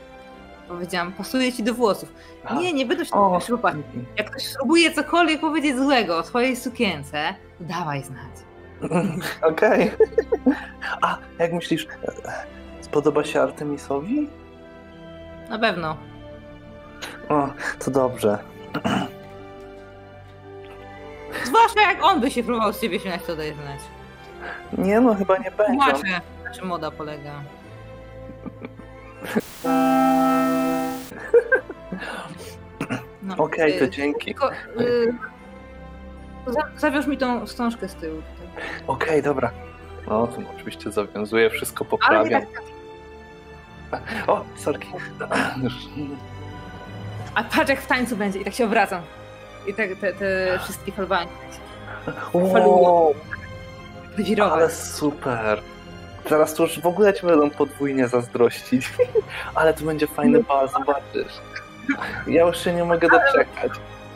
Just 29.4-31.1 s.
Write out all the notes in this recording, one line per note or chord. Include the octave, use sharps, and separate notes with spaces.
E3 C4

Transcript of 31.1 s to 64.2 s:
No, Okej, to y, dzięki. Tylko, y, za- zawiąż mi tą wstążkę z tyłu. Okej, dobra. No, to oczywiście zawiązuję, wszystko poprawiam. tak, O, sorki. A patrz jak w tańcu będzie i tak się obracam. I tak te, te wszystkie Wow, wywirować. ale super. Teraz to już w ogóle ci będą podwójnie zazdrościć. Ale to będzie fajny bal, zobaczysz. Ja już się nie mogę doczekać.